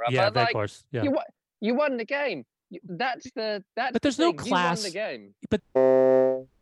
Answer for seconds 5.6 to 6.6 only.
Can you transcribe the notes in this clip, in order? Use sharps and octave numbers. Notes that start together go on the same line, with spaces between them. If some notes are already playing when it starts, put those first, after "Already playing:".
C3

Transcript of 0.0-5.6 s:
other. Yeah, like, Weghorst. Yeah. you won. You won the game. That's the. That's But there's the no thing, You won class. the game. but